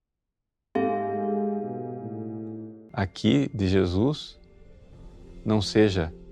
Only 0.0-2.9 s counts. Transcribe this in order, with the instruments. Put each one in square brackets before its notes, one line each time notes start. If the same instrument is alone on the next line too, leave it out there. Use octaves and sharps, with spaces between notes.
[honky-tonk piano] G#2 [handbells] G4 A4 F5
[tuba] G#3
B2
A2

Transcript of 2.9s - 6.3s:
aqui de Jesus não seja